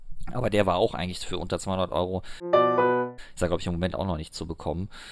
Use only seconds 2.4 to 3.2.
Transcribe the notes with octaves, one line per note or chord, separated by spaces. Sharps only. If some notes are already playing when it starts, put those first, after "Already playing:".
Already playing: F3
B2 D5
B2 B4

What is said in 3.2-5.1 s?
ist er glaube ich im Moment auch noch nicht zu bekommen.